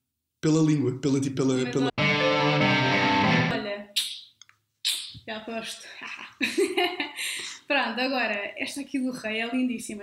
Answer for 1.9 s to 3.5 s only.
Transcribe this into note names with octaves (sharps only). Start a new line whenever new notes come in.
D3 G3
C5
D4
C3 G3
F2 G4
G2
C4
A2 E3
B2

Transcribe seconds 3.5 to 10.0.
olha, já foste. Pronto, agora, esta aqui do rei é lindíssima.